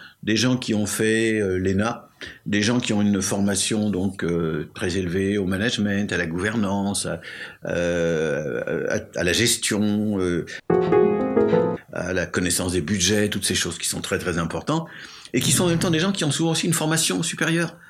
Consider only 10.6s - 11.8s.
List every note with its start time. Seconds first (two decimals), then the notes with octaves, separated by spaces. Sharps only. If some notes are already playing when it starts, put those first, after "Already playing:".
10.70 F3 F#4 G#4
10.87 F3
10.92 F#4 G#4
11.03 G#3
11.19 C4
11.36 A2 G#4 A#4
11.52 F3 A4 B4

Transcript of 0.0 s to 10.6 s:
des gens qui ont fait euh, l'ENA, des gens qui ont une formation donc euh, très élevée au management, à la gouvernance, à, euh, à, la gestion, euh,